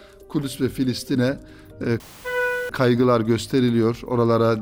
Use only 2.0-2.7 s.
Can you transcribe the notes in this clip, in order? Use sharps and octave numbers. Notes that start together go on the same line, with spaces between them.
B4